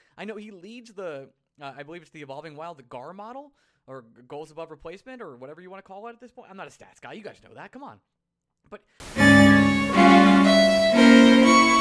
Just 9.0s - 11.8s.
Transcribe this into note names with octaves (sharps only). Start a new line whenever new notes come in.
D2 G#2 C#4 D5 G#5 A6
C#5
G3 A3 C#4 F4 F#4
E5
A#3 C#4 E4 A#4 C5
E4 C#6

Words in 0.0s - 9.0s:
I know he leads the, uh, I believe it's the Evolving Wild, the GAR model, or goals above replacement, or whatever you want to call it at this point. I'm not a stats guy. You guys know that. Come on. But